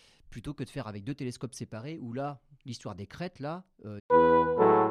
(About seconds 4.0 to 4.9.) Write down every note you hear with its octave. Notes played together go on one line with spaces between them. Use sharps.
E2 B4
A2 F#3 G#3 A4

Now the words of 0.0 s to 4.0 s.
plutôt que de faire avec deux télescopes séparés où là, l'histoire des crêtes, là, euh,